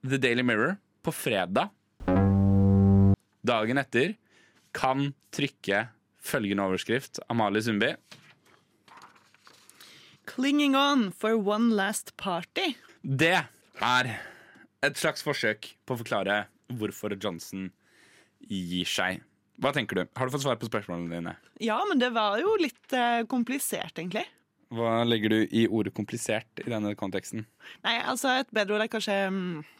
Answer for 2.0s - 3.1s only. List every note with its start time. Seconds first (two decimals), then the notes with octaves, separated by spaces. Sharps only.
2.08 F#2
2.16 G2